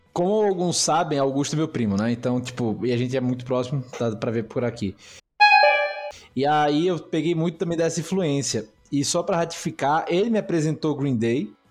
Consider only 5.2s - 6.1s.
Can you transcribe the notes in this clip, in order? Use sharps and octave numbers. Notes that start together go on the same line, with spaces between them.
G#5
G5
D5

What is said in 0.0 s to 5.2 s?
Como alguns sabem, Augusto é meu primo, né? Então, tipo, e a gente é muito próximo, tá pra ver por aqui.